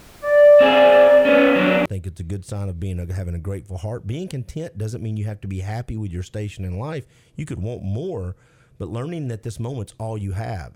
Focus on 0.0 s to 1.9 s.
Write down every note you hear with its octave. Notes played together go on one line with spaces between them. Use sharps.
D5
C4 G#4
B3 C#4
F#3 D4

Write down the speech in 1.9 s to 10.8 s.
think it's a good sign of being a, having a grateful heart. Being content doesn't mean you have to be happy with your station in life. You could want more, but learning that this moment's all you have.